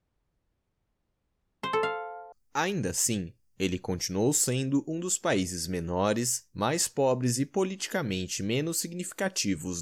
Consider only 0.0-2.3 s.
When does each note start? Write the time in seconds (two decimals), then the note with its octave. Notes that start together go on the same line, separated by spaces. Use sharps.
1.63 C5
1.73 A4
1.83 F5